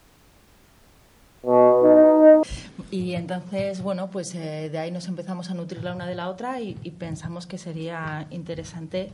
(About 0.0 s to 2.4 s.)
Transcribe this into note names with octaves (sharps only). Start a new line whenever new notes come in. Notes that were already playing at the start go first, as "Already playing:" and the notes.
B2
D#4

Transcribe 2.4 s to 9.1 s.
Y entonces, bueno, pues eh, de ahí nos empezamos a nutrir la una de la otra y, y pensamos que sería interesante